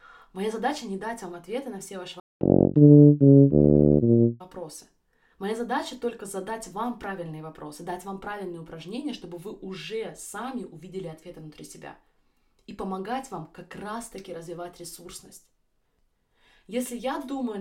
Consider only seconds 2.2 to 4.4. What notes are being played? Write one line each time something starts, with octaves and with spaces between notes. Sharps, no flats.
F#1
D3
C#3
D2
A#2